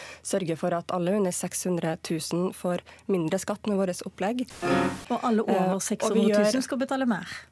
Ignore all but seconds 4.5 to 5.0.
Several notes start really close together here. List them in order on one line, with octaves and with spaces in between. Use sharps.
F3 C#3 C4 F#3 G2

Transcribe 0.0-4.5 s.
sørger for at alle under 600 000 får mindre skatt med vårt opplegg.